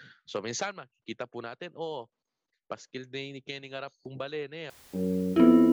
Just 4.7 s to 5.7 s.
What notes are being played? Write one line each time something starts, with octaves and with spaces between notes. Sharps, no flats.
F#2
F2 B3 E4